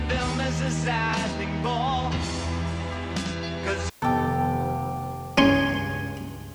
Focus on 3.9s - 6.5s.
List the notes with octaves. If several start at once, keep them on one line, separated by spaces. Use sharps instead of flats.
F1 D#3 B3 G4 A4 E6
C#2 G2 C#4 G#4 C6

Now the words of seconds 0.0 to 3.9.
film is a sad thing for, cause